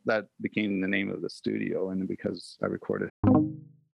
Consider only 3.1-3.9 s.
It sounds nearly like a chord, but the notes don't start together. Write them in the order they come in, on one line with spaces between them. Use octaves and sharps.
G#2 C4 C3 D#3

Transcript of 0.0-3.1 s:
that became the name of the studio, and because I recorded